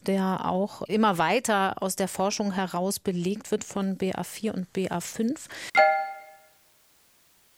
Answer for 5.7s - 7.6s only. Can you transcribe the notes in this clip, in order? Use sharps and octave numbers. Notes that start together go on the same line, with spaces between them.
D#5 G5 F6 C7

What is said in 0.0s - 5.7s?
der auch immer weiter aus der Forschung heraus belegt wird von BA4 und BA5.